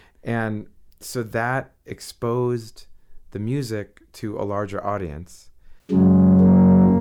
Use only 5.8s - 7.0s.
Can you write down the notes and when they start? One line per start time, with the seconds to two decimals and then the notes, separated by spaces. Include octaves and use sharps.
5.91 F#2 C#3 F#3 G#3
6.41 A#3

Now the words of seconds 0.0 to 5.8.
And so that exposed the music to a larger audience.